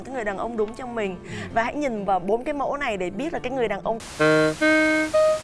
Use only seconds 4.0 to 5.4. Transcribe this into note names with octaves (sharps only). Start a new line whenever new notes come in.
D#3
D#4
D#5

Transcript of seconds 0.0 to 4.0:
cái người đàn ông đúng cho mình. Và hãy nhìn vào bốn cái mẫu này để biết là cái người đàn ông